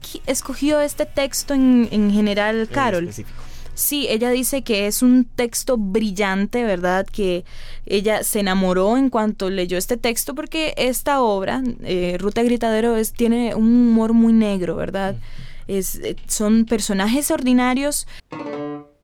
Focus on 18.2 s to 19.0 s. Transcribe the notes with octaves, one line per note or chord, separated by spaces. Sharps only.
D#3
D4
A3
D3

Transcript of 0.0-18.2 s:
escogió este texto en, en general en Carol? específico. Sí, ella dice que es un texto brillante, ¿verdad? Que ella se enamoró en cuanto leyó este texto porque esta obra, eh, Ruta Gritadero, es, tiene un humor muy negro, ¿verdad? Es, eh, son personajes ordinarios